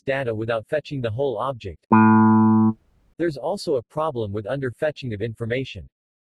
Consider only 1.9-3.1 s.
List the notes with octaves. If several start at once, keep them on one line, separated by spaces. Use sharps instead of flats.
A2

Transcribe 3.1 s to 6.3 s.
There's also a problem with underfetching of information.